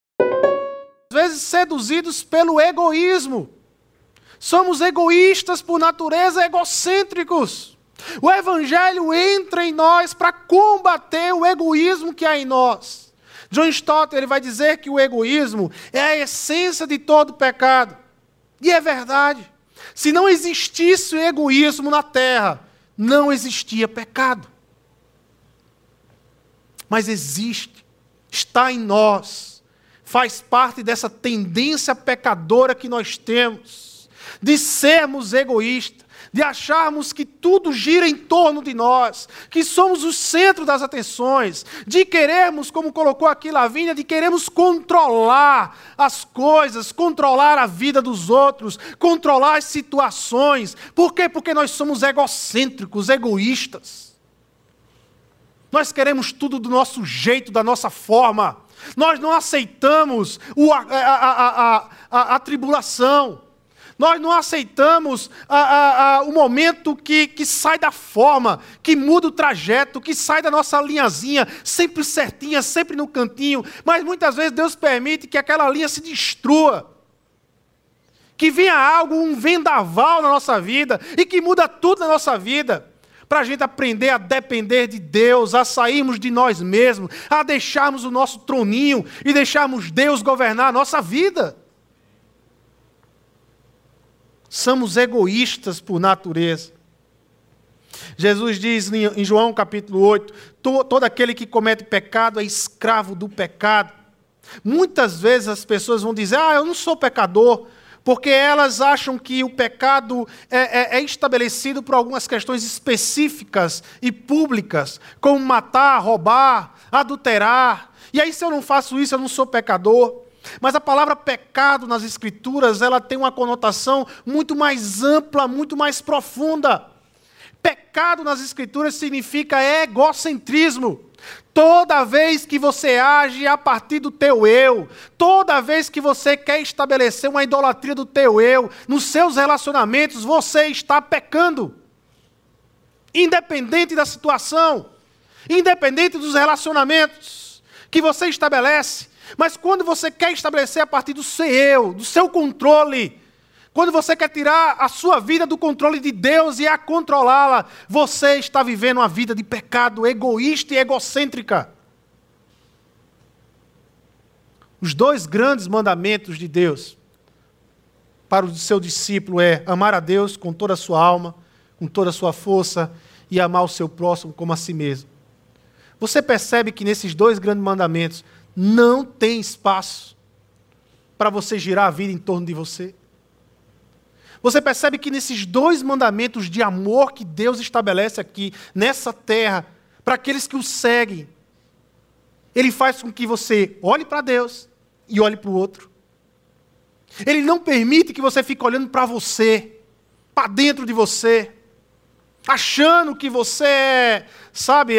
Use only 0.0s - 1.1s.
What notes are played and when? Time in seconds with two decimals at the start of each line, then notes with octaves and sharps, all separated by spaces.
0.20 B4
0.31 C5
0.43 C#5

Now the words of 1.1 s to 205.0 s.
vezes seduzidos pelo egoísmo. Somos egoístas por natureza, egocêntricos. O Evangelho entra em nós para combater o egoísmo que há em nós. John Stott ele vai dizer que o egoísmo é a essência de todo pecado. E é verdade. Se não existisse o egoísmo na terra, não existia pecado. Mas existe, está em nós, faz parte dessa tendência pecadora que nós temos, de sermos egoístas, de acharmos que tudo gira em torno de nós, que somos o centro das atenções, de querermos, como colocou aqui Lavínia, de queremos controlar as coisas, controlar a vida dos outros, controlar as situações. Por quê? Porque nós somos egocêntricos, egoístas. Nós queremos tudo do nosso jeito, da nossa forma. Nós não aceitamos a, a, a, a, tribulação. Nós não aceitamos o momento que, que sai da forma, que muda o trajeto, que sai da nossa linhazinha, sempre certinha, sempre no cantinho. Mas muitas vezes Deus permite que aquela linha se destrua. Que venha algo, um vendaval na nossa vida e que muda tudo na nossa vida para a gente aprender a depender de Deus, a sairmos de nós mesmos, a deixarmos o nosso troninho e deixarmos Deus governar a nossa vida. Somos egoístas por natureza. Jesus diz em João capítulo 8: todo aquele que comete pecado é escravo do pecado. Muitas vezes as pessoas vão dizer: Ah, eu não sou pecador, porque elas acham que o pecado é, é, é, estabelecido por algumas questões específicas e públicas, como matar, roubar, adulterar. E aí, se eu não faço isso, eu não sou pecador. Mas a palavra pecado nas Escrituras, ela tem uma conotação muito mais ampla, muito mais profunda. Pecado nas Escrituras significa egocentrismo. Toda vez que você age a partir do teu eu, toda vez que você quer estabelecer uma idolatria do teu eu, nos seus relacionamentos, você está pecando. Independente da situação, independente dos relacionamentos que você estabelece, mas quando você quer estabelecer a partir do seu eu, do seu controle, quando você quer tirar a sua vida do controle de Deus e a controlá-la, você está vivendo uma vida de pecado egoísta e egocêntrica. Os dois grandes mandamentos de Deus para o seu discípulo é amar a Deus com toda a sua alma, com toda a sua força e amar o seu próximo como a si mesmo. Você percebe que nesses dois grandes mandamentos não tem espaço para você girar a vida em torno de você? Você percebe que nesses dois mandamentos de amor que Deus estabelece aqui, nessa terra, para aqueles que o seguem, Ele faz com que você olhe para Deus e olhe para o outro. Ele não permite que você fique olhando para você, para dentro de você, achando que você é, sabe,